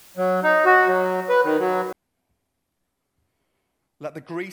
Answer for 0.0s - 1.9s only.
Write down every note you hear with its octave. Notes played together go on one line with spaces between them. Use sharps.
F#3
D#4
F#4
F#3
B4
D#3
F#3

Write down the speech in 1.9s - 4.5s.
Let the